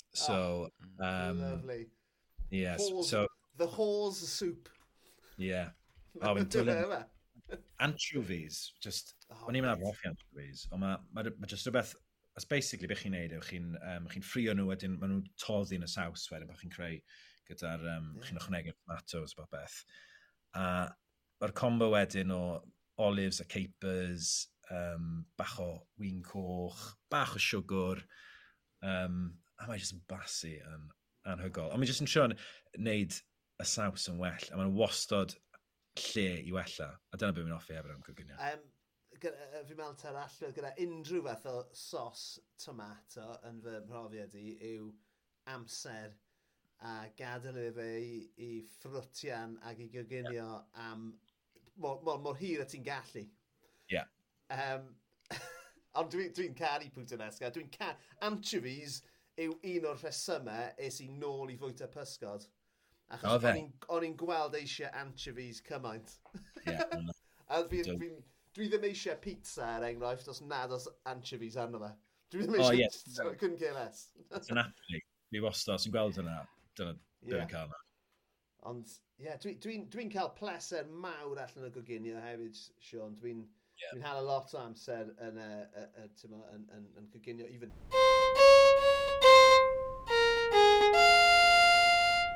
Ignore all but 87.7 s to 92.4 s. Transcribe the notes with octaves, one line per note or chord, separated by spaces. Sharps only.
C5
C#5
C#5
C5
A#4
G#4
F5